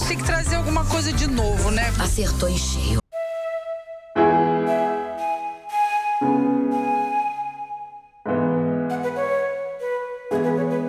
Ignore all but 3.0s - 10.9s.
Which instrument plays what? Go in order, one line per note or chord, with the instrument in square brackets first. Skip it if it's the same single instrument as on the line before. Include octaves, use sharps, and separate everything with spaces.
[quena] E5
[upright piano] E2 E3 G#3 E4 G#4
[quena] E5
G#5
G#5
[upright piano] C#3 G#3 B3
[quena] G#5
[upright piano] G#2 E3 B3
[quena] F#5
B4
C#5
B4
[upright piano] E3 G#3 B3 [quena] G#4
[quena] B4
C#5
B4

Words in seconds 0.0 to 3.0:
Tem que trazer alguma coisa de novo, né? Acertou em cheio.